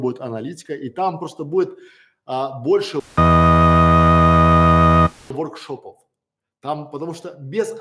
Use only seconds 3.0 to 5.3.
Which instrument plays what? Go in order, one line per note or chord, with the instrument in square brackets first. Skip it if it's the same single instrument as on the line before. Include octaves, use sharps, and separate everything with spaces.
[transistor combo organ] E2 D#5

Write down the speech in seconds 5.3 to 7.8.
воркшопов. Там, потому что без